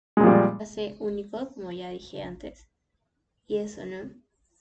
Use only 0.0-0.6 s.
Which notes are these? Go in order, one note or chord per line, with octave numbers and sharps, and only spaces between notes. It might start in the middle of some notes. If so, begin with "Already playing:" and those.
A#2 F3 G3 G#3